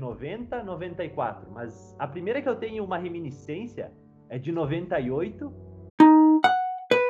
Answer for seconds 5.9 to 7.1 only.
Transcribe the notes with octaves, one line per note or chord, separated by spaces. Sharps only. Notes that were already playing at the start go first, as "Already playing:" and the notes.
D#4
F#5
B4